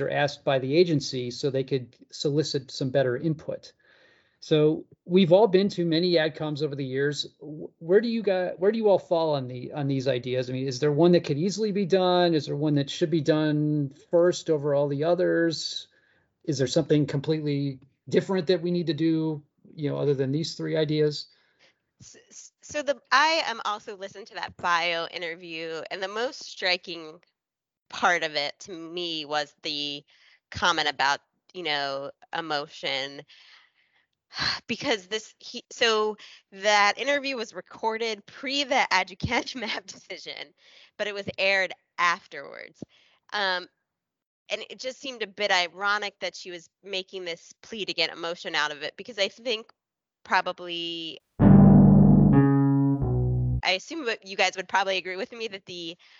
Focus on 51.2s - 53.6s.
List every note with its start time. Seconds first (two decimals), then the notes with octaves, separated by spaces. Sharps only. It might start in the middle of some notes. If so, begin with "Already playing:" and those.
51.40 F#1 A2 D3 G3
52.33 C#3
53.02 B1